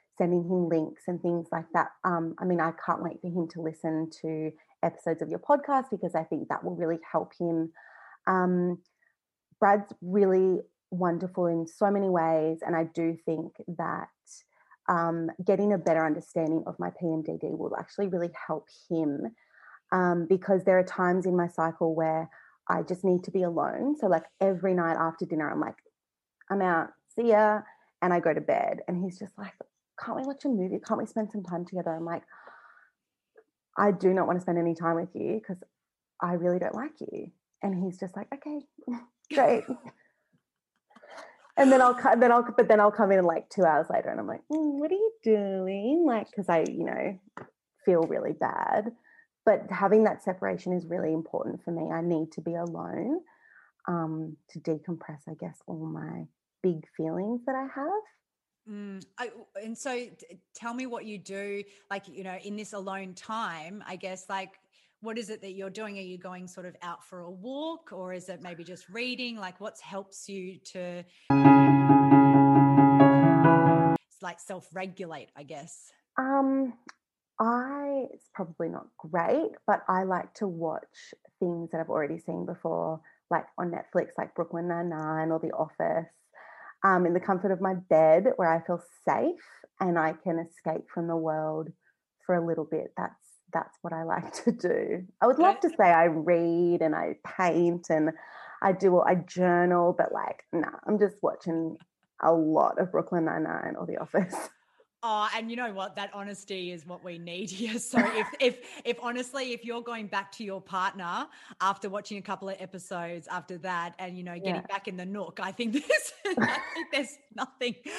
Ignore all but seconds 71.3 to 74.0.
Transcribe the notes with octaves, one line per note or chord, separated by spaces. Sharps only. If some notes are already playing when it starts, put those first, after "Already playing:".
Already playing: C#3 G#5
C#3
C#3
C#3
C#3
C#3
C#3
C#3
C#3 C#5
E3
E3 B4
E3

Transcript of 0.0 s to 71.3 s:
sending him links and things like that. Um, I mean, I can't wait for him to listen to episodes of your podcast because I think that will really help him. Um, Brad's really wonderful in so many ways, and I do think that um, getting a better understanding of my PMDD will actually really help him um, because there are times in my cycle where I just need to be alone. So, like every night after dinner, I'm like, I'm out, see ya, and I go to bed, and he's just like, can't we watch a movie? Can't we spend some time together? I'm like, I do not want to spend any time with you because I really don't like you. And he's just like, okay, great. and then I'll cut, then I'll, but then I'll come in like two hours later and I'm like, mm, what are you doing? Like, because I, you know, feel really bad. But having that separation is really important for me. I need to be alone um, to decompress, I guess, all my big feelings that I have. Mm, I, and so t- tell me what you do, like, you know, in this alone time, I guess, like, what is it that you're doing? Are you going sort of out for a walk or is it maybe just reading? Like, what helps you to